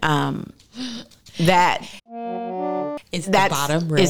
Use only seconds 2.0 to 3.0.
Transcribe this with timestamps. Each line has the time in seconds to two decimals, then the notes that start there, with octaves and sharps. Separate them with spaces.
2.08 A#3
2.25 F#3
2.41 F#3
2.57 D4
2.75 D3